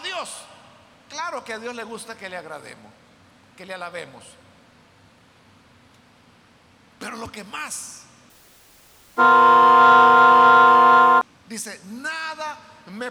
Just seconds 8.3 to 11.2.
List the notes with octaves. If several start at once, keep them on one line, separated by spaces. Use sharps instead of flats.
B3 F4 A#4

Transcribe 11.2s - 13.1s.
dice, nada me